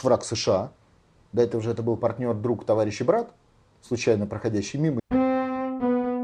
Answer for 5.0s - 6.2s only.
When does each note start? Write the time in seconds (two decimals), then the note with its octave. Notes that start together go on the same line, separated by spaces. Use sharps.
5.10 C4
5.80 B3